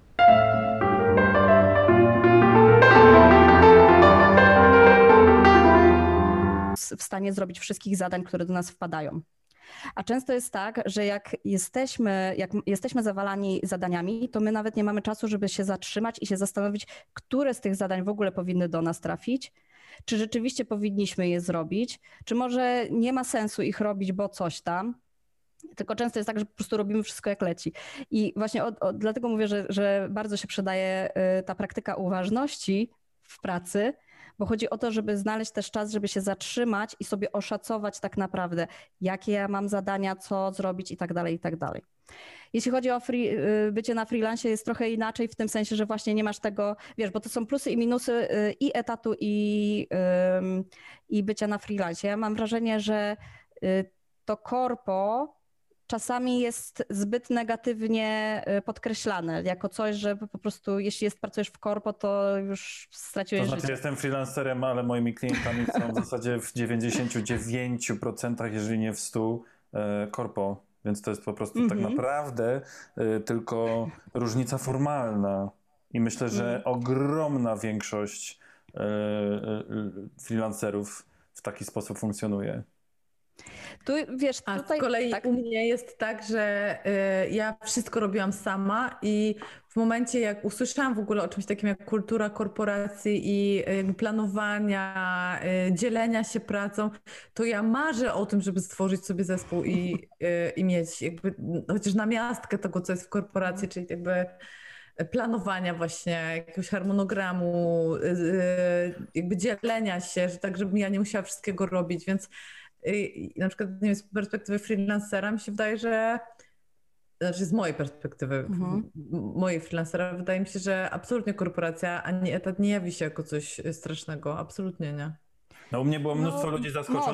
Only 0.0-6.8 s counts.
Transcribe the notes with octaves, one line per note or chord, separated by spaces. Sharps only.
F5
A2 E5
A2
G2 G4
A#4
G2
C5
G2 D5
E5
G2 E5
D5
A#2 F4
A#2
F4
A#2 G4
A4
A#2 A#4
C5
G4
E2 A4
E4
F3
G4
F2 G4
A4
E3
F4
G2 D5
D5
G3
C5
F2 A#4
A#4
G3 C5
A#4
E2 A4
G4
G3
G4
F4
E2 E4
F4
F3
G2
G2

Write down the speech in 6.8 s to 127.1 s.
w stanie zrobić wszystkich zadań, które do nas wpadają. A często jest tak, że jak jesteśmy, jak jesteśmy zawalani zadaniami, to my nawet nie mamy czasu, żeby się zatrzymać i się zastanowić, które z tych zadań w ogóle powinny do nas trafić, czy rzeczywiście powinniśmy je zrobić, czy może nie ma sensu ich robić, bo coś tam. Tylko często jest tak, że po prostu robimy wszystko jak leci. I właśnie od, od, dlatego mówię, że, że bardzo się przydaje y, ta praktyka uważności w pracy, bo chodzi o to, żeby znaleźć też czas, żeby się zatrzymać i sobie oszacować tak naprawdę, jakie ja mam zadania, co zrobić i tak dalej, i tak dalej. Jeśli chodzi o free, y, bycie na freelance, jest trochę inaczej w tym sensie, że właśnie nie masz tego, wiesz, bo to są plusy i minusy y, i etatu, i, i bycia na freelance. Ja mam wrażenie, że to korpo czasami jest zbyt negatywnie y, podkreślane, jako coś, że po prostu jeśli jest, pracujesz w korpo, to już straciłeś To znaczy życie. jestem freelancerem, ale moimi klientami są w zasadzie w 99%, jeżeli nie w 100% e, korpo, więc to jest po prostu mm -hmm. tak mhm. naprawdę y, tylko różnica formalna i myślę, że mm. ogromna większość e, e, freelancerów w taki sposób funkcjonuje. Tu wiesz, A tutaj, z kolei tak. u mnie jest tak, że y, ja wszystko robiłam sama i w momencie jak usłyszałam w ogóle o czymś takim jak kultura korporacji i y, planowania, y, dzielenia się pracą, to ja marzę o tym, żeby stworzyć sobie zespół i, y, i mieć jakby chociaż namiastkę tego, co jest w korporacji, czyli jakby planowania właśnie, jakiegoś harmonogramu, y, y, jakby dzielenia się, że tak, żebym ja nie musiała wszystkiego robić, więc na przykład nie wiem, z perspektywy freelancera mi się wydaje, że znaczy z mojej perspektywy, mhm. mojej freelancera, wydaje mi się, że absolutnie korporacja ani etat nie jawi się jako coś strasznego. Absolutnie nie. No u mnie było mnóstwo no, ludzi zaskoczonych.